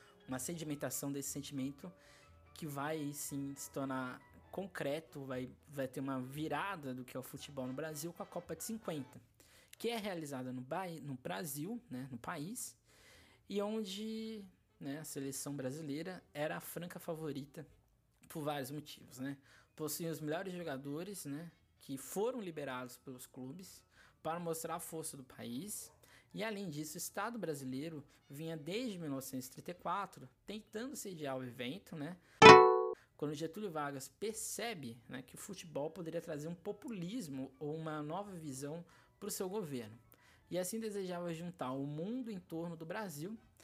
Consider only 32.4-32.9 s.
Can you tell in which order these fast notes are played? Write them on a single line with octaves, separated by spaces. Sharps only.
A4 B4 F#4